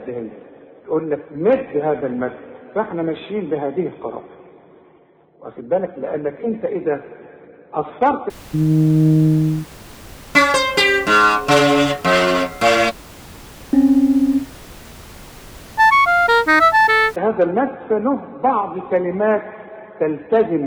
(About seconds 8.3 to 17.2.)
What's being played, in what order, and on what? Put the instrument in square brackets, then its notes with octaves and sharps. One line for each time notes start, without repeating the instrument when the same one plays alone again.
[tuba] D#3
[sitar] C#4
C5
G4
G#2
C#3
F2
A2
[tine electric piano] C4 C#4
[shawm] A5
C#6
F5
A#4
D#4
E5
A5
A4